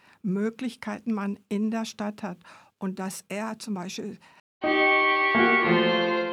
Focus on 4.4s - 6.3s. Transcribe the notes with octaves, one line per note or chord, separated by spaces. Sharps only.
D#4 G4 C#6
A#3 F#4
F3 A3 F4 C5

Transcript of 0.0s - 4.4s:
Möglichkeiten man in der Stadt hat. Und dass er zum Beispiel,